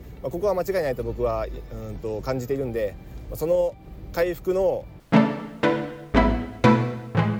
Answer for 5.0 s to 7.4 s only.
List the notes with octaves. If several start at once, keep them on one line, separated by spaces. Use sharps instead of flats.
C#3 E3 A3 D4 A4
D3 A3 E4 B4
A1 G#2 F#3 B3 E4
B2 A3 E4 B4
A2 E3 G#3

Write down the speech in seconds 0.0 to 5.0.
まあ、ここは間違いないと僕はうんと感じているんでその回復の